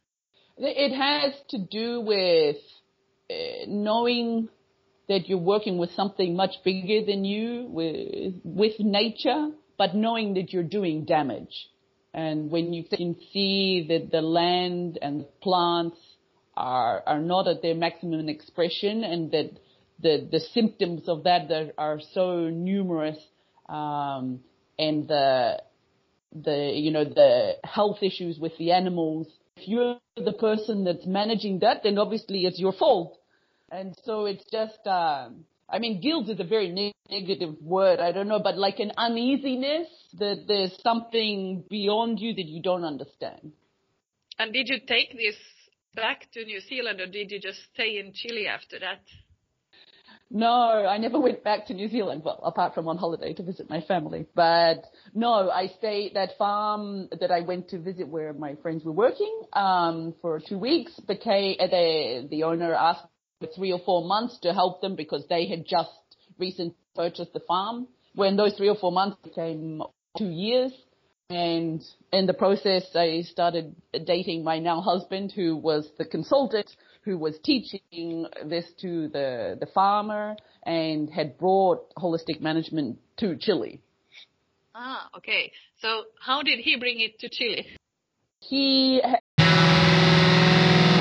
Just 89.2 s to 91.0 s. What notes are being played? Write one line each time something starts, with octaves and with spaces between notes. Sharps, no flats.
E3 F#3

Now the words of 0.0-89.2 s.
It has to do with uh, knowing that you're working with something much bigger than you, with, with nature, but knowing that you're doing damage. And when you can see that the land and the plants are, are not at their maximum expression and that the, the symptoms of that are so numerous, um, and the, the, you know, the health issues with the animals, if you're the person that's managing that, then obviously it's your fault and so it's just, um, I mean, guilt is a very ne- negative word. I don't know, but like an uneasiness that there's something beyond you that you don't understand. And did you take this back to New Zealand or did you just stay in Chile after that? No, I never went back to New Zealand. Well, apart from on holiday to visit my family. But no, I stayed that farm that I went to visit where my friends were working um, for two weeks. Became the the owner asked three or four months to help them because they had just recently purchased the farm. When those three or four months became two years, and in the process, I started dating my now husband, who was the consultant, who was teaching this to the, the farmer and had brought holistic management to Chile. Ah, okay. So how did he bring it to Chile? He